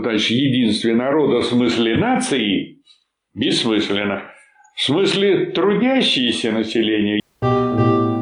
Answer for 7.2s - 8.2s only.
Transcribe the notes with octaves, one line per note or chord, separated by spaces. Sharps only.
B2 G4
A2
B2 G4